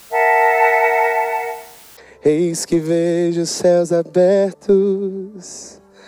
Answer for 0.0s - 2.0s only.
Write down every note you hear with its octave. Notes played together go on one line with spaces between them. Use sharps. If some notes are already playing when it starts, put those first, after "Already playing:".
A#4 E5 F#5 A5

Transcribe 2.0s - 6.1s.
Eis que vejo os céus abertos,